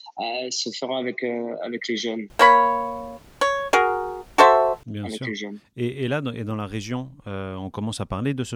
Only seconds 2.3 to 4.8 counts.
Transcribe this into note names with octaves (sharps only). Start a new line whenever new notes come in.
A#3 C#5 B5
C#5
F#4 G#4 A#4
F#4 A4 C5 E5